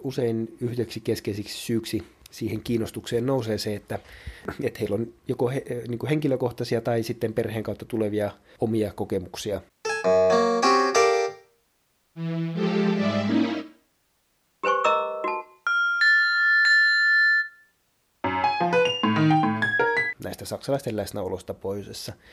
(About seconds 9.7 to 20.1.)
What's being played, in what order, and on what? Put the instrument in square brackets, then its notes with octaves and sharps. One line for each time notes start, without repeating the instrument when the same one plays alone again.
[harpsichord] A4 G#5
F#2
F#3 A#3
C4 C#4 F#4 G4 C#5
G4 A4 A#4 D5 F5
[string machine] E3
F3 G#3 G4 A4
G#2 G3 G#3 D5 E5
A#3 C#4 D#4 E4
[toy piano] G4 B4 C5 G#5 C#6
A#4 D#5 A#5 D6 E6
F#4 A5
[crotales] F6
A6
A6
[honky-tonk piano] F#2
G#5
F3
B4
F7
A2
D#3
G5
A2
G#6
A#4
B6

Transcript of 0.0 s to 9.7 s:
usein yhdeksi keskeiseksi syyksi siihen kiinnostukseen nousee se, että, että heillä on joko he, niin kuin henkilökohtaisia tai sitten perheen kautta tulevia omia kokemuksia